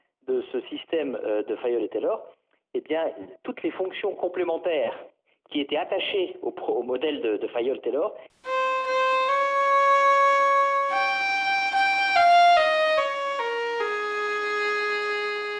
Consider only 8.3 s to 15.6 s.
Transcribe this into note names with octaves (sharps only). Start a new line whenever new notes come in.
C5
C5
C#5
G5
G5
F5
D#5
C#5
A#4
G#4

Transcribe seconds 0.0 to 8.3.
de ce système euh, de Fayol et Taylor, eh bien, toutes les fonctions complémentaires qui étaient attachés au, modèle de, de Fayol-Taylor